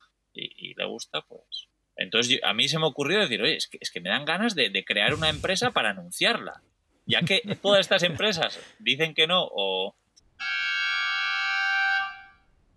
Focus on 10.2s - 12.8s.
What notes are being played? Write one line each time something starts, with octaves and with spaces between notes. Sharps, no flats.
F#5 G5 D6 E6 F6 G#6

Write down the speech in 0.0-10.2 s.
y, y le gusta, pues, entonces a mí se me ocurrió decir, oye, es que, es que me dan ganas de, crear una empresa para anunciarla. Ya que todas estas empresas dicen que no o,